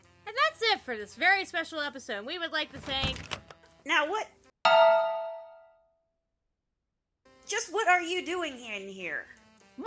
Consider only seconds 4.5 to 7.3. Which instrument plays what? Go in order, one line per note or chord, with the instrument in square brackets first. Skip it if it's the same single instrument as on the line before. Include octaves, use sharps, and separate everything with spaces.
[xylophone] E5 F#5 A5 A#5 D#6 F6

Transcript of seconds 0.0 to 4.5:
And that's it for this very special episode. We would like to thank. Now, what?